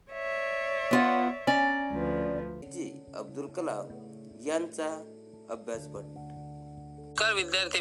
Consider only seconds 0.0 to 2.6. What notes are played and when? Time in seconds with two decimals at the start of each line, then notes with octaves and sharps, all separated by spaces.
0.11 C#5 D5 E5
0.91 B3 F4 F#5
1.47 C#4 D5 A#5
1.91 D2 F3 B4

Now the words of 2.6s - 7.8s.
जे अब्दुल कलाम यांचा अभ्यासपट नमस्कार विद्यार्थी